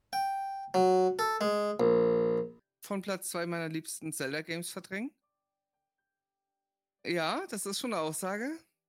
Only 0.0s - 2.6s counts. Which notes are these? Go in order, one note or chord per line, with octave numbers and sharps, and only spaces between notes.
G5
F#3
A4
G#3
A#1